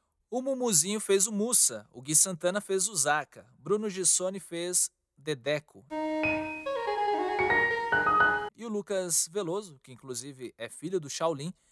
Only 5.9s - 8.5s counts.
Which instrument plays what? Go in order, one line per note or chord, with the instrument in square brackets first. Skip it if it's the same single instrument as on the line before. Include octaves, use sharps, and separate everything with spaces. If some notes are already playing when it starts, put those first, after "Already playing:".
Already playing: [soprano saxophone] D#4
[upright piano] D#7
[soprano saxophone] C#5
A#4
G#4
G#4
G#4
D#4
F#4
G#4
[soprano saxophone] F#4 [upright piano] C#7
[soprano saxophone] A#4 [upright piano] A#6
[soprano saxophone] A#4
[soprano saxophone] G#4 [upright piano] F#6
[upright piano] D#6
F#6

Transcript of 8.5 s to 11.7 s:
e o Lucas Veloso, que inclusive é filho do Shaolin,